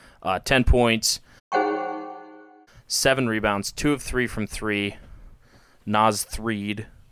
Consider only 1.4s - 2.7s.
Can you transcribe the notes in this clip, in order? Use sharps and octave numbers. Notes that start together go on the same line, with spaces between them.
D#4 G#4 C5 F#5 G5 C#6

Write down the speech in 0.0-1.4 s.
Uh, 10 points,